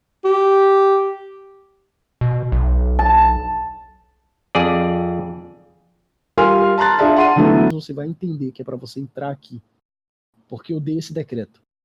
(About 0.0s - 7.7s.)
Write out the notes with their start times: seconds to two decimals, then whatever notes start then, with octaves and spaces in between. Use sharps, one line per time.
0.25 G4
2.21 B2
2.52 B1
2.99 A5
4.55 F2 G#4 D5
6.37 G3 F4 A#4 G#5 C6 F6
6.78 A5 A#5 C6 F#6 A6
6.98 D4 F4 G#4 D5 E5 A5
7.16 F#5 C6 D#7
7.36 D3 E3 F#3 A3 B3